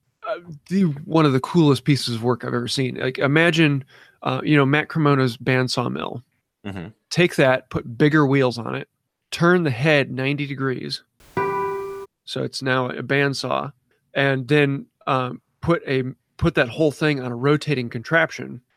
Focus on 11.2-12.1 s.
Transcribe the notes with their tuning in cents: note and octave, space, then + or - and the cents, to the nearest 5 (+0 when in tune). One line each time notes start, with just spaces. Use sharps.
G4 +5 B4 +5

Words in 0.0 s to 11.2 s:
uh, the one of the coolest pieces of work I've ever seen. Like imagine, uh, you know, Matt Cremona's bandsaw mill. Mhm. Take that, put bigger wheels on it, turn the head ninety degrees,